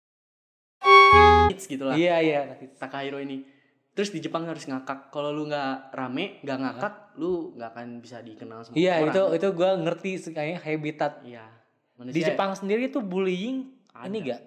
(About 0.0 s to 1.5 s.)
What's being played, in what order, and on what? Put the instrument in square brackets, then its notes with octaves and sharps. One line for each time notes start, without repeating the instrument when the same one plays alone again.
[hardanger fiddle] G4 C#6
[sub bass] E2 [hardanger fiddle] G#4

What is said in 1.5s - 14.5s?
hits gitu lah Iya iya, anak hits. Takahiro ini terus di Jepang harus ngakak kalau lu nggak rame nggak ngakak lu nggak akan bisa dikenal sama Iya, orang itu itu gua ngerti kayaknya habitat iya di Manusia Jepang sendiri itu bullying ada, ini gak?